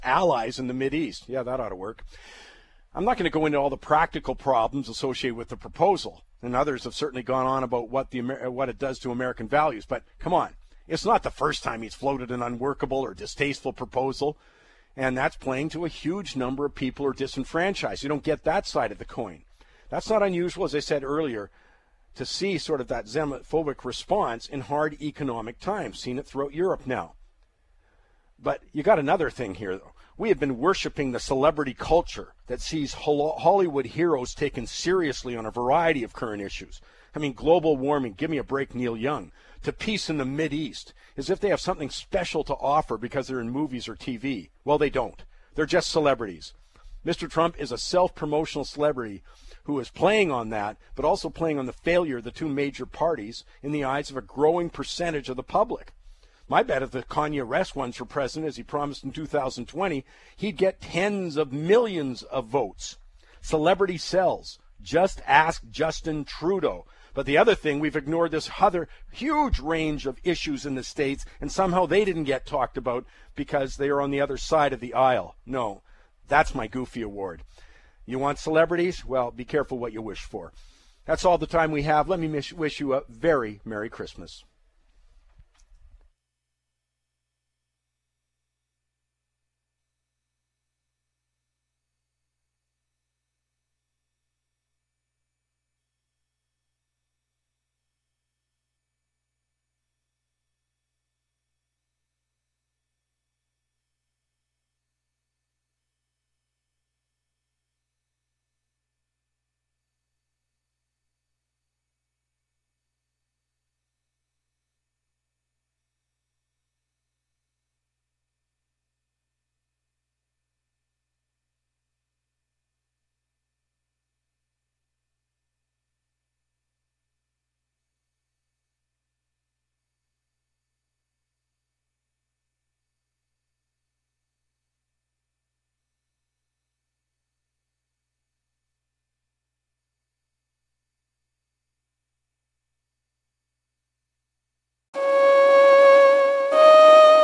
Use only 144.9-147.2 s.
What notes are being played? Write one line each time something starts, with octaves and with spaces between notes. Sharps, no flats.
C#5
D#5